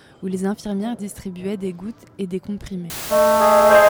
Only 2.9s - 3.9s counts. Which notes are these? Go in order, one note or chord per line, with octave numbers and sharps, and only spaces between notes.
A3 D#5
G#4
C5